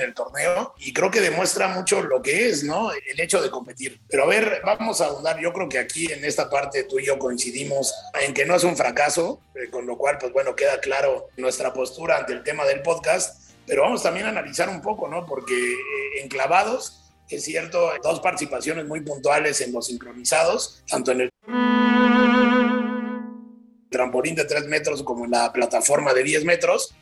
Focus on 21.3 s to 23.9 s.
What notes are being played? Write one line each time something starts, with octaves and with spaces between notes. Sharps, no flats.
A3 B3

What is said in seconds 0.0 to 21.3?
el torneo y creo que demuestra mucho lo que es, ¿no? El hecho de competir. Pero a ver, vamos a ahondar, yo creo que aquí en esta parte tú y yo coincidimos en que no es un fracaso, eh, con lo cual, pues bueno, queda claro nuestra postura ante el tema del podcast, pero vamos también a analizar un poco, ¿no? Porque eh, enclavados es cierto, dos participaciones muy puntuales en los sincronizados, tanto en el